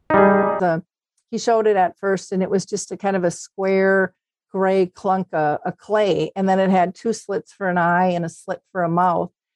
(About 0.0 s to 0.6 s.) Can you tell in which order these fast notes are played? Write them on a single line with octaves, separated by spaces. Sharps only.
D#4 G3 G#4